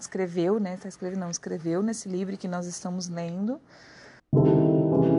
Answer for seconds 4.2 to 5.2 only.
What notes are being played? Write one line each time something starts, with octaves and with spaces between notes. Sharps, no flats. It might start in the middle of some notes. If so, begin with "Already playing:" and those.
D#3 G3 C4 E4 A4
C3 E3 G#3 C#4 E4